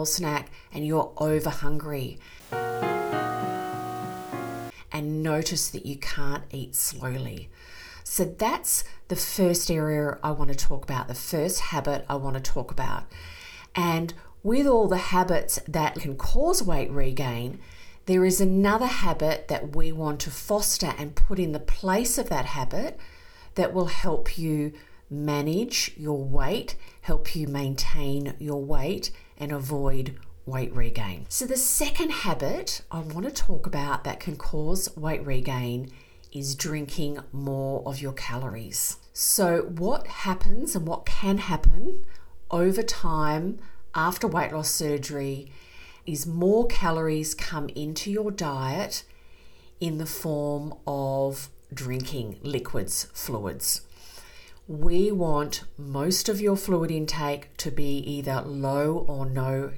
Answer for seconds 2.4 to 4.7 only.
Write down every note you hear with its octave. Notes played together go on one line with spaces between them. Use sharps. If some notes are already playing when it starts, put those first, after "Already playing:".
A#2 F#4 A#4
F#3 F4 G#4
A#2 D#4 F#4
F#3
A#2
F#3
A#2 C#4 F4